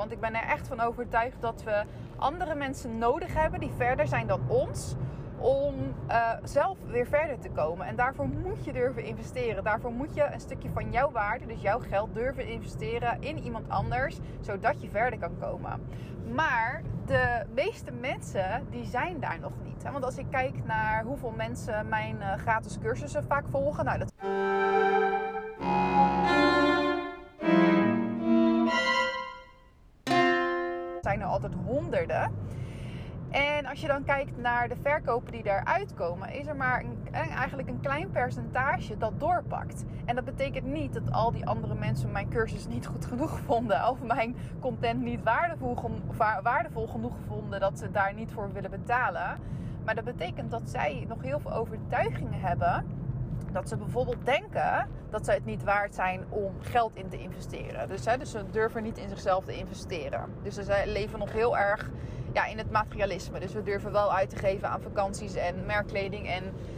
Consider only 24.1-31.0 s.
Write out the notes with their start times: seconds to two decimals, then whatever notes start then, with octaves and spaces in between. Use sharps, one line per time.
24.23 G3 A4 G5
25.61 C#2 F#3 G#5
26.25 D4 F4 F#4
27.41 F3 G3 G#3 D#4 E4
27.80 A#2
28.19 A#3 E4
28.68 C5 B5 C6 F6
30.07 C4 F4